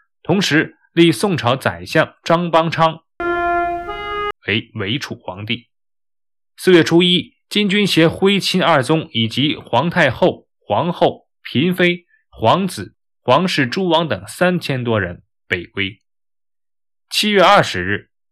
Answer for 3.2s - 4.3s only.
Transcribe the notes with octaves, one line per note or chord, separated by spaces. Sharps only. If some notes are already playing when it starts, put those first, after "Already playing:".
Already playing: F4
G#4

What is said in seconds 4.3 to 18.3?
为伪楚皇帝。四月初一，金军携徽钦二宗以及皇太后、皇后、嫔妃、皇子、皇室诸王等三千多人北归。七月二十日。